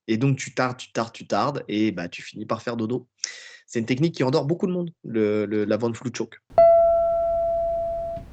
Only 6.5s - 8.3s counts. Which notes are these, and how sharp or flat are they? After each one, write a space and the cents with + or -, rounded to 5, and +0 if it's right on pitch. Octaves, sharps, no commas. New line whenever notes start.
E5 +35